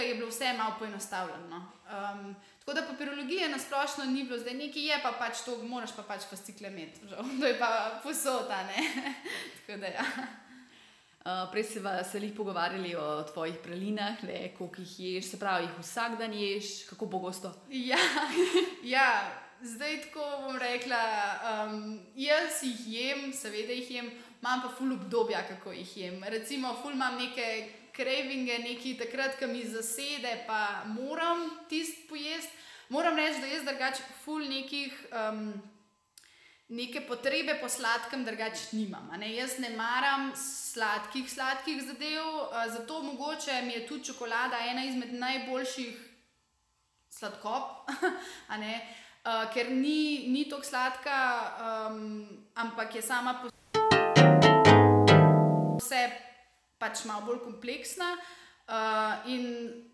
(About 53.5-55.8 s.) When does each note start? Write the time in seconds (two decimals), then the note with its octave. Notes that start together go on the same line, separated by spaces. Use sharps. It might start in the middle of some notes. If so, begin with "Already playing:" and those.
53.74 A4
53.91 F4 G4 D#5 A5
54.16 D#3 F#3 A#3 C4 F4
54.42 E4 A4 A#5 C6
54.65 G#2 G#3 B3 D#4
55.07 D#3 F3 G3 A3 E4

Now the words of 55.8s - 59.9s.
sebi pač malo bolj kompleksna. Uh, in